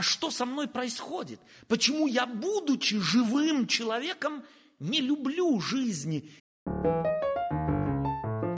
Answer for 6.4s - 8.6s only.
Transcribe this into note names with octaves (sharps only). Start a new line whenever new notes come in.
D1
E3
D#5
C#5
F5
D#2
G1
C#2
A5
A2
F3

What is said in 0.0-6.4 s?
что со мной происходит? Почему я, будучи живым человеком, не люблю жизни